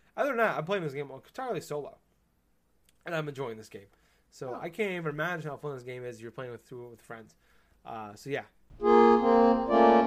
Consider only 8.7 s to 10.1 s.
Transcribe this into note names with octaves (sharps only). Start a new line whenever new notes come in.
A#3 F4 G#4
A#3 C4
A3 A#3 C#4 F4 D5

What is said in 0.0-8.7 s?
Other than that, I'm playing this game entirely solo, and I'm enjoying this game. So oh. I can't even imagine how fun this game is. You're playing with through it with friends. Uh, so yeah,